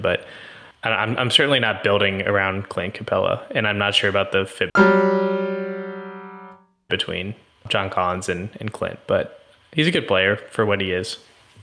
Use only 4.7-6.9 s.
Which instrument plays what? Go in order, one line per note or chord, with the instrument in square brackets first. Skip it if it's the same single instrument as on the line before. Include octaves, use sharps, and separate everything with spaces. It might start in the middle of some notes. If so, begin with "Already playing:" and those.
[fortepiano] F#3 G3 F6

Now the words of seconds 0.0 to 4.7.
But I'm, I'm certainly not building around Clint Capela, and I'm not sure about the fit